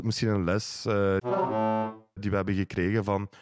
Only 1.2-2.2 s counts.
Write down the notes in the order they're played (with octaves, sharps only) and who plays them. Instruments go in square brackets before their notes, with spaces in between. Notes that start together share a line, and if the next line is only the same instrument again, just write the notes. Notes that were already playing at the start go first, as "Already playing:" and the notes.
[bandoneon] B2
G3
F#3
C3
A2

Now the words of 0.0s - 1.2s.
misschien een les uh,